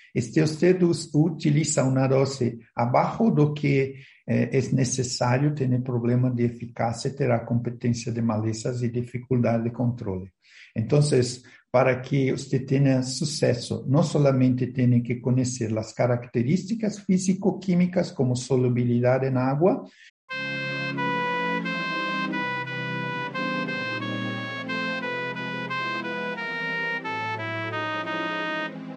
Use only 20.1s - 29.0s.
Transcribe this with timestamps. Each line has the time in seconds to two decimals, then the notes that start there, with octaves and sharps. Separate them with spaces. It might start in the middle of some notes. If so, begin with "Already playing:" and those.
20.29 C#3 F3 G#3 C#4 C5
20.97 F3 A3 C#4 E4 B4
21.64 E3 G3 C4 D#4 C5
22.32 C3 E3 G3 B4
22.66 B4
22.99 C#3 E3 G3 B3 D4
23.34 C5
23.66 A#2 G3 C4 D#4 C5
24.01 C#5
24.35 F3 A3 C4
24.68 C5
25.02 C3 F3 G#3 B4
25.35 B4
25.69 F3 G#3 B3 E4 C5
26.03 B4
26.36 E3 G3 C4 A#4
27.04 A2 F#3 A3 A4
27.38 E4
27.71 F3 G#3 C#4 D#4 E4
28.05 D#4
28.39 E3 G#3 C4